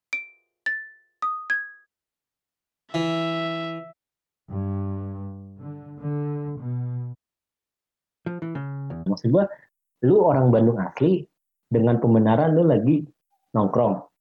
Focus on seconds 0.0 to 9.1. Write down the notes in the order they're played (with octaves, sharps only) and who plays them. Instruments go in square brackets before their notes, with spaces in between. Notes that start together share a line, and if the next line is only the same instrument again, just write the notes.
[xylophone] D7
A6
D#6
G#6
[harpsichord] E3 [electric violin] E5
[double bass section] G2
D3
D3
B2
[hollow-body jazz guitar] F3
E3
C#3
E2